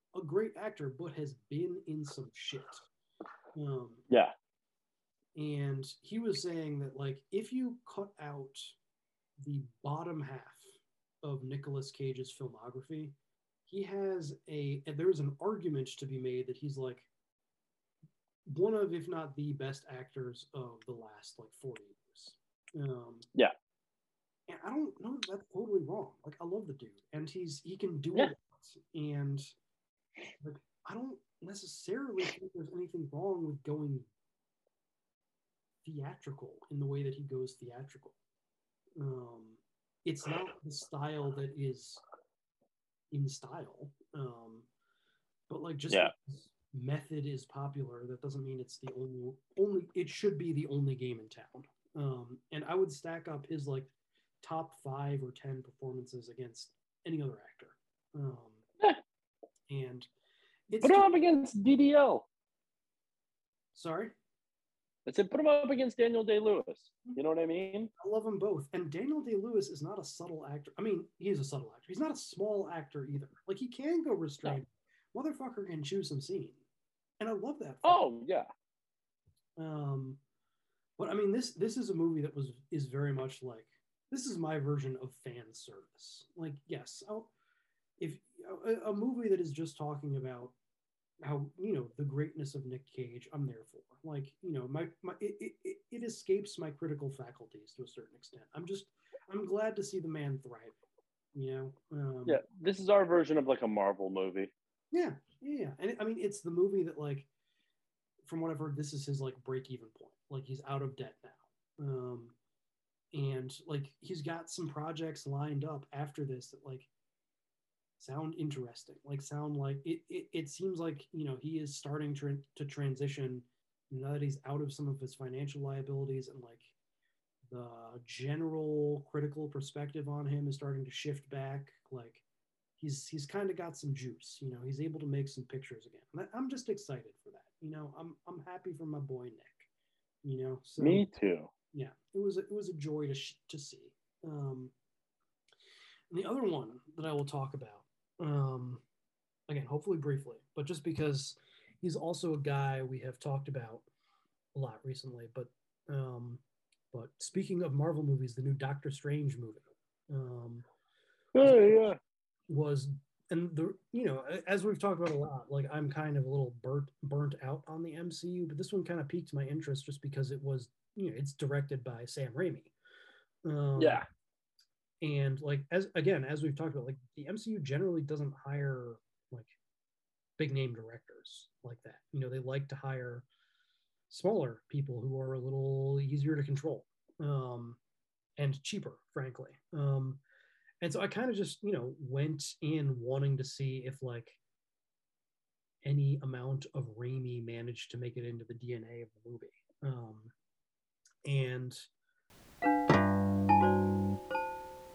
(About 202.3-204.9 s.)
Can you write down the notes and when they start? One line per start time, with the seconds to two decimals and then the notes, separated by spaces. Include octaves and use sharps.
202.62 D4 B4 F5
202.90 D2 G2 F4 E5
203.49 E4 G#5 A5
203.61 F#4 C5 D5
204.31 C5 A5